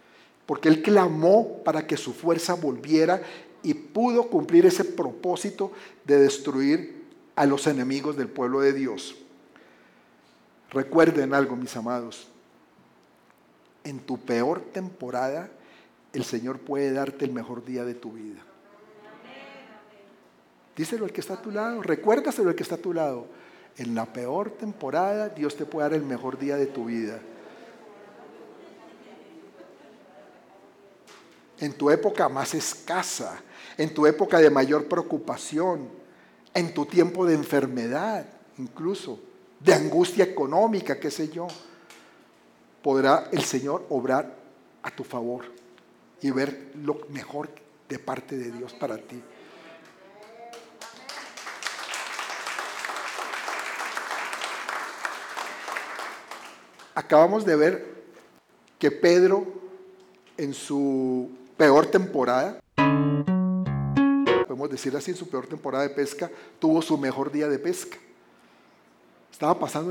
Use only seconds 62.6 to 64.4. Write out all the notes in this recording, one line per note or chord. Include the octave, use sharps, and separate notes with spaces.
D3 C#4 D#5 B5
F#3
C#2
C#4
F4 F#4 A#4 B4 C#5